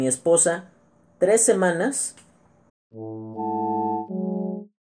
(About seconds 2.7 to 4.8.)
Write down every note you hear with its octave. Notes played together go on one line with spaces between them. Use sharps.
A2
G#2 A3 E4 F#5 A5
F#3 G#3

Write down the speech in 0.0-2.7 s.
mi esposa tres semanas,